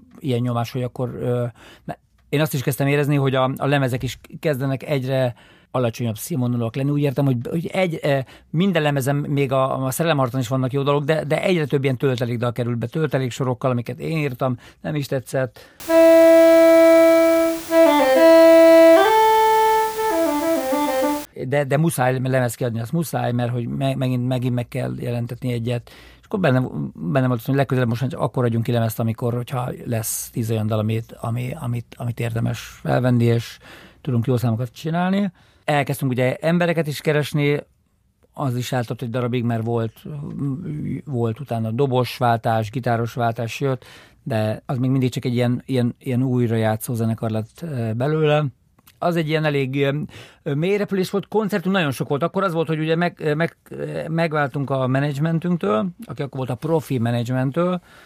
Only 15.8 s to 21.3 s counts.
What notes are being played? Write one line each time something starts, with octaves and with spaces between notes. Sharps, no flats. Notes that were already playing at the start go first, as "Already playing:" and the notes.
E4
E4
D4
C4
E4
G4
A4
A4
E4
D4
E4
C4
D4
C4
D4